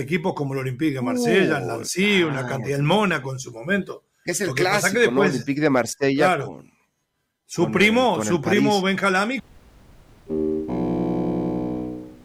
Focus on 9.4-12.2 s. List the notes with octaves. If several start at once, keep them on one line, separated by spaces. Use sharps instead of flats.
D#2 G4
B1 F3